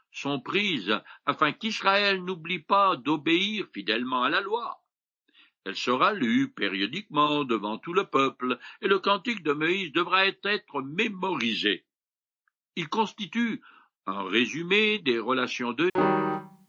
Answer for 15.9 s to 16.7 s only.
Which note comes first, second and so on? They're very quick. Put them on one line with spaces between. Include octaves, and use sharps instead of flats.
F#3 D#3 G3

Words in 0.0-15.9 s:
sont prises afin qu'Israël n'oublie pas d'obéir fidèlement à la loi. Elle sera lue périodiquement devant tout le peuple, et le cantique de Moïse devra être mémorisé. Il constitue un résumé des relations de